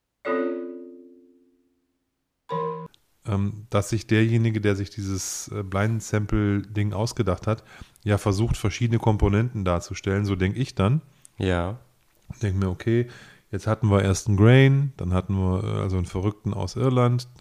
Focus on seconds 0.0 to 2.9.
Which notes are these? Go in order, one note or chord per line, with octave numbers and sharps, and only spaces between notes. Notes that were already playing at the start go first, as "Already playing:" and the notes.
C4 C#4 F4 A4 C#5 D5
E3 A#4 B5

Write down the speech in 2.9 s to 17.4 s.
ähm, dass sich derjenige, der sich dieses äh, Blind Sample-Ding ausgedacht hat, ja versucht, verschiedene Komponenten darzustellen. So denke ich dann. Ja. Denke mir, okay, jetzt hatten wir erst einen Grain, dann hatten wir äh, also einen Verrückten aus Irland,